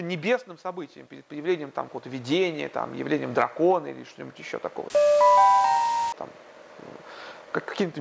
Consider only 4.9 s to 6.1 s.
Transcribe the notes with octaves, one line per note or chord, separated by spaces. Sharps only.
D5
B5
G5
A#5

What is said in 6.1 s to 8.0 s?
там, каким-то